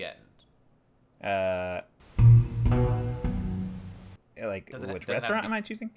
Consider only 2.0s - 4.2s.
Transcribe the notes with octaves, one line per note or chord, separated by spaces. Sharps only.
A#2
A#2
B2
F#2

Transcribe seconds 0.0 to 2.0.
getting? uh,